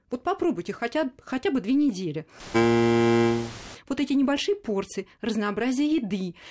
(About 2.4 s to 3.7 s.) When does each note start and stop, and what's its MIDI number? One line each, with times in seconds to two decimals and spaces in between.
2.55 3.50 46